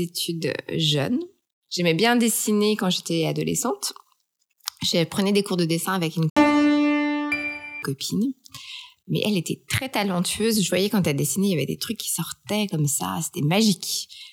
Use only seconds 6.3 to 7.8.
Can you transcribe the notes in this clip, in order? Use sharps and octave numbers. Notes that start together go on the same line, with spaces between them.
D4
D7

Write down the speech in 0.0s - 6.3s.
études jeunes. J'aimais bien dessiner quand j'étais adolescente. Je prenais des cours de dessin avec une